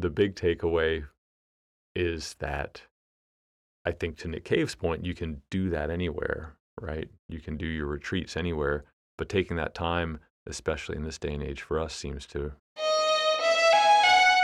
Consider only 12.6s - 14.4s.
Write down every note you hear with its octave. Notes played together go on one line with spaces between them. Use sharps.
D#5
E5
G#5
F#5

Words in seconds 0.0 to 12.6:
the big takeaway is that I think to Nick Cave's point, you can do that anywhere, right? You can do your retreats anywhere, but taking that time, especially in this day and age for us, seems to